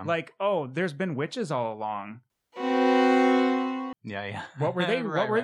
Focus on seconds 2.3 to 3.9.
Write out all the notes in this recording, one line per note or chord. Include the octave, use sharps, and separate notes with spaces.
C4 F#4 B4